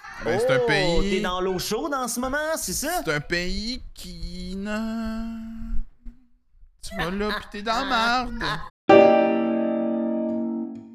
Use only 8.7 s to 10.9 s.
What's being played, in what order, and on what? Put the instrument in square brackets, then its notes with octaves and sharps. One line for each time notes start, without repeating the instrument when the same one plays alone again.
[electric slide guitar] A#3 C#4 E4 [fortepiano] G4 [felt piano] D5 D#5